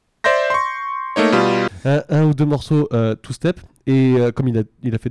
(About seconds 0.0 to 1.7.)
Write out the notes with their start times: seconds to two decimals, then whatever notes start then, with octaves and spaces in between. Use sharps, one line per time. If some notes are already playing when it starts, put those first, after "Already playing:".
0.24 C5 D5 E5 C6 G6 A#6
0.50 C6 C#6
1.16 A3 A#3 D#4 C#5
1.32 B2 G3 F4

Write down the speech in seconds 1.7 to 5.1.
Un, un ou deux morceaux euh, two step, et comme il a, il a fait